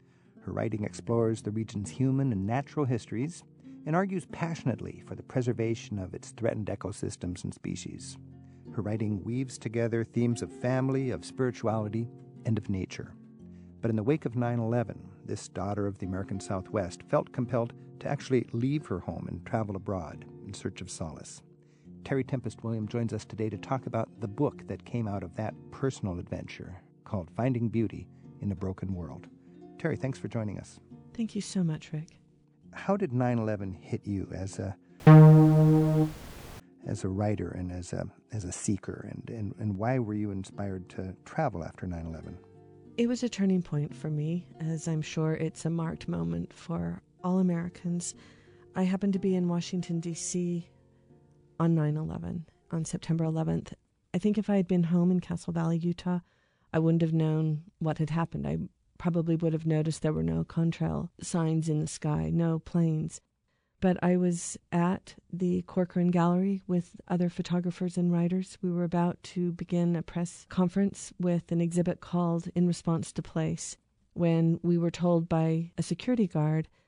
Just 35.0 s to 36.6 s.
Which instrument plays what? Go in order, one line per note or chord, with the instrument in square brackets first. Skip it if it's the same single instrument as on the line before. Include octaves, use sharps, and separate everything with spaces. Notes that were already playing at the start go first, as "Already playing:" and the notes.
[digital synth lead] D#3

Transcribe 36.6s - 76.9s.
as a writer and as a as a seeker and, and, and why were you inspired to travel after 9/11? It was a turning point for me, as I'm sure it's a marked moment for all Americans. I happened to be in Washington, D.C. on 9 11, on September 11th. I think if I had been home in Castle Valley, Utah, I wouldn't have known what had happened. I probably would have noticed there were no contrail signs in the sky, no planes. But I was at the Corcoran Gallery with other photographers and writers. We were about to begin a press conference with an exhibit called In Response to Place when we were told by a security guard